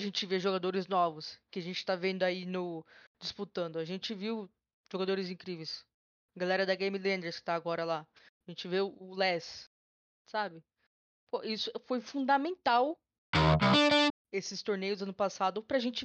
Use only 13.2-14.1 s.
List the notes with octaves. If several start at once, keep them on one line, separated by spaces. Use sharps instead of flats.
D#2
C2
D4
D4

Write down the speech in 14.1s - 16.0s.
esses torneios ano passado pra gente